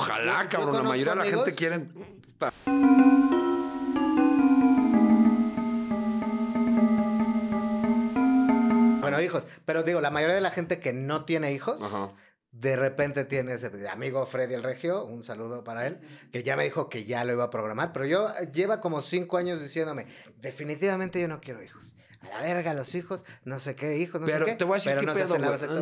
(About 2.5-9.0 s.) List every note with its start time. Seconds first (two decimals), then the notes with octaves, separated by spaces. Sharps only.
2.67 C#4
2.83 C4
2.99 C#4
3.32 F4
3.96 D#4
4.17 C#4
4.39 C4
4.61 C4
4.78 A#3
4.94 A3
5.10 A#3
5.25 A#3
5.57 A#3
5.91 A3
6.22 A#3
6.55 A#3
6.67 A#3
6.77 A3
6.98 A3
7.20 A#3
7.52 A3
7.84 A#3
8.16 C4
8.49 A#3
8.70 A#3